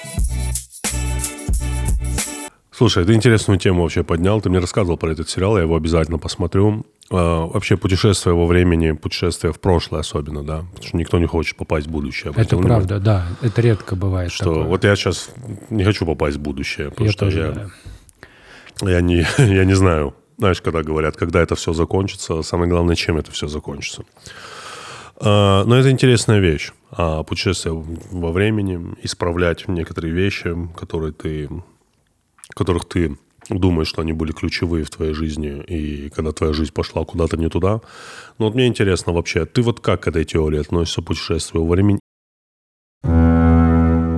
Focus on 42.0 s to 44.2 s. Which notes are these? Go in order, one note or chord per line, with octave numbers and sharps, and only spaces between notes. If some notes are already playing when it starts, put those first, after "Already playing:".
E2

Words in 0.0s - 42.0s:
Слушай, ты интересную тему вообще поднял. Ты мне рассказывал про этот сериал, я его обязательно посмотрю. А, вообще путешествие во времени, путешествие в прошлое особенно, да? Потому что никто не хочет попасть в будущее. Это Обратил внимание? правда, да. Это редко бывает Что такое. вот я сейчас не хочу попасть в будущее, потому Я что тоже, я, да. я, не, я не знаю. Знаешь, когда говорят, когда это все закончится, самое главное, чем это все закончится. А, но это интересная вещь. А, путешествие во времени, исправлять некоторые вещи, которые ты, которых ты думаешь, что они были ключевые в твоей жизни, и когда твоя жизнь пошла куда-то не туда. Но вот мне интересно вообще, ты вот как к этой теории относишься путешествию во времени